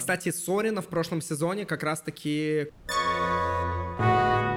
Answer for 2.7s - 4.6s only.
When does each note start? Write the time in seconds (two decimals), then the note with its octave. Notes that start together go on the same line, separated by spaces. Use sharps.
2.89 F2 B4 C#5 D#5 C#6 A6
3.99 G1 A2 F#4 G#4 B4 D#5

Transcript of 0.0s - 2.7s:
кстати, Сорина в прошлом сезоне как раз-таки